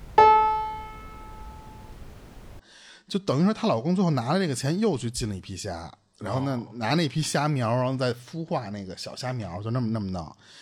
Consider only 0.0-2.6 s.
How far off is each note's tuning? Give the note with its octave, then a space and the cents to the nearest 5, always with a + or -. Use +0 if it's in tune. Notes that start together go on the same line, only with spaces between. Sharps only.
A4 -25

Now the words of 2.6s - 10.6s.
就等于说她老公最后拿了这个钱又去进了一批虾，然后呢拿那批虾苗，然后再孵化那个小虾苗，就那么那么弄。